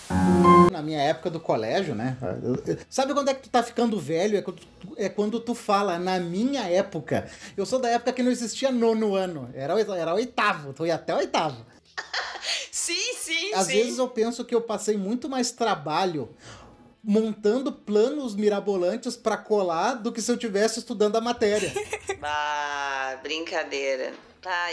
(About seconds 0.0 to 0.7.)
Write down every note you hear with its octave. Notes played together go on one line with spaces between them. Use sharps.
F#2
F3
F3 C6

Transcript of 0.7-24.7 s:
na minha época do colégio, né? Eu, eu, sabe quando é que tu tá ficando velho? É quando, é quando tu fala, na minha época. Eu sou da época que não existia nono ano. Era, era oitavo, tu ia até oitavo. sim, sim, Às sim. vezes eu penso que eu passei muito mais trabalho montando planos mirabolantes para colar do que se eu tivesse estudando a matéria. ah, brincadeira. Tá,